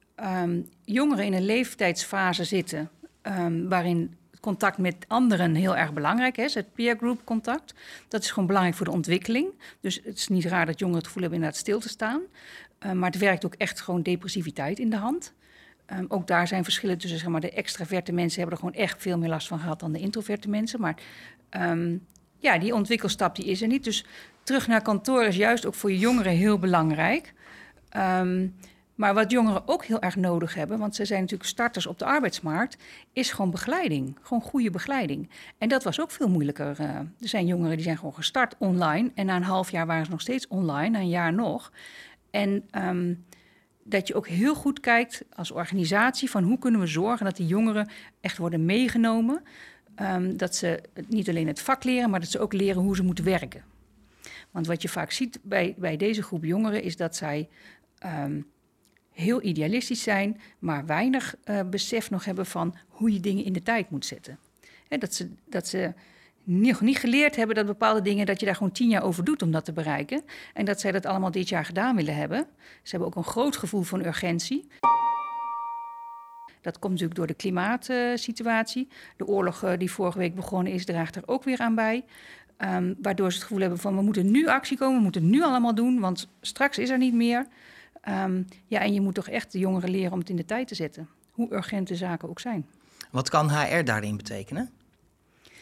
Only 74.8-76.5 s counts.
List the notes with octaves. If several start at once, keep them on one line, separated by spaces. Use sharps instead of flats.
A#5 D6